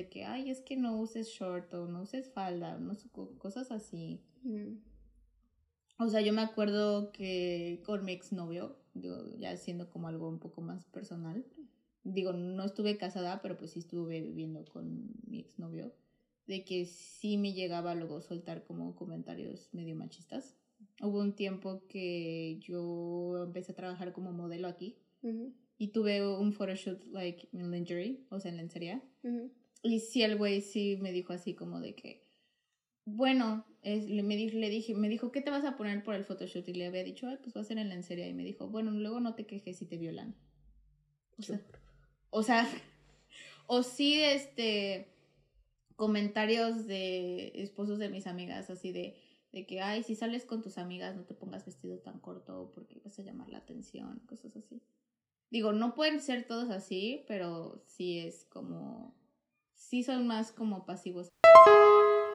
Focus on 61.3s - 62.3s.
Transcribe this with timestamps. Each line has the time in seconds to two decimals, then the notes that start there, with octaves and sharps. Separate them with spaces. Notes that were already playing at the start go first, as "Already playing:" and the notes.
61.44 E5
61.55 C6
61.66 G#4